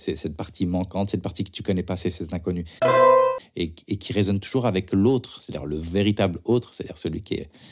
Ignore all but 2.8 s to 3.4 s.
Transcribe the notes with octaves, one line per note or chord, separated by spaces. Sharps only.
B4 C5 E5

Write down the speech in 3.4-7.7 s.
Et, qui résonne toujours avec l'autre, c'est-à-dire le véritable autre, c'est-à-dire celui qui, est,